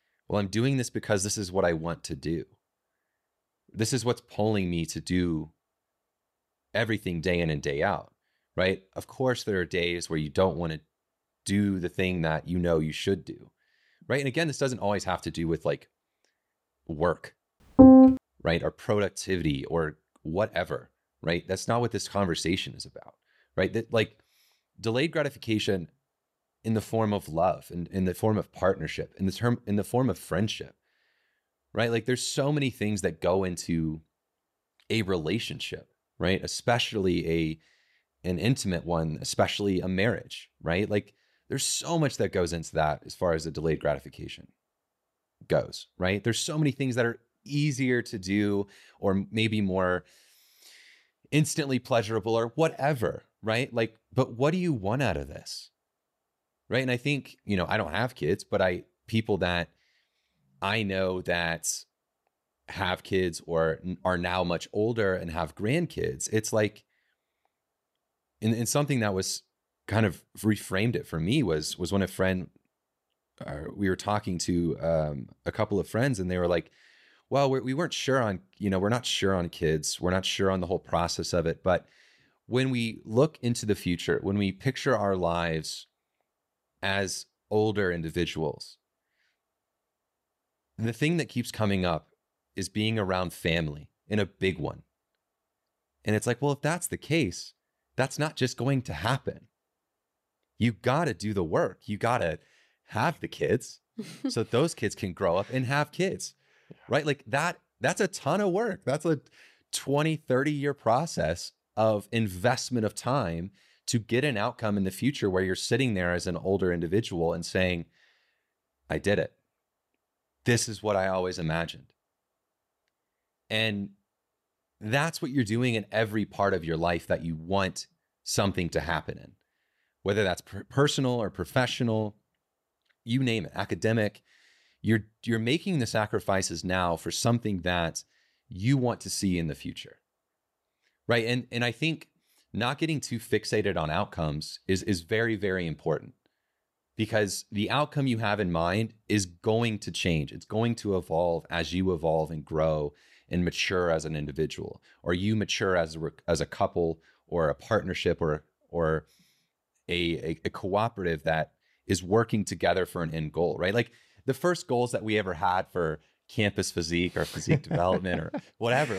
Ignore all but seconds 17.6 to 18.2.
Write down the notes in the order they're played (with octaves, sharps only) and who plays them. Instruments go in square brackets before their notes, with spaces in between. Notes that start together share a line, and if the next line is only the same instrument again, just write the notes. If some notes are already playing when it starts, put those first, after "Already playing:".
[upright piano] C4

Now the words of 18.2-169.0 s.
right or productivity or whatever right? That's not what this conversation is about, right? That like delayed gratification in the form of love and in the form of partnership, in the term in the form of friendship, right? Like there's so many things that go into a relationship, right? Especially a an intimate one, especially a marriage, right? Like there's so much that goes into that as far as the delayed gratification goes, right? There's so many things that are easier to do or maybe more instantly pleasurable or whatever, right? Like, but what do you want out of this? Right. And I think, you know, I don't have kids, but I, people that I know that have kids or are now much older and have grandkids, it's like, and, something that was kind of reframed it for me was was when a friend uh, we were talking to um, a couple of friends and they were like well we're, we were not sure on you know we're not sure on kids we're not sure on the whole process of it but when we look into the future when we picture our lives as older individuals the thing that keeps coming up is being around family in a big one and it's like well if that's the case that's not just going to happen you got to do the work. You got to have the kids so those kids can grow up and have kids. Right? Like that that's a ton of work. That's a 20, 30 year process of investment of time to get an outcome in the future where you're sitting there as an older individual and saying, I did it. This is what I always imagined. And that's what you're doing in every part of your life that you want something to happen in whether that's per- personal or professional, you name it, academic. You're you're making the sacrifices now for something that you want to see in the future. Right? And and I think not getting too fixated on outcomes is is very very important because the outcome you have in mind is going to change. It's going to evolve as you evolve and grow and mature as an individual, or you mature as a as a couple, or a partnership, or or a, a, a cooperative that is working together for an end goal, right? Like the first goals that we ever had for campus physique or physique development or whatever,